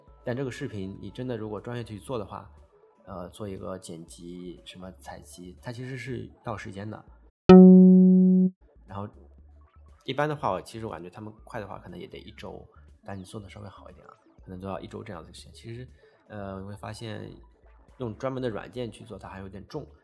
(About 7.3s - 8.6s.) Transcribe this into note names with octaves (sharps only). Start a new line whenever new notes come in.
F#3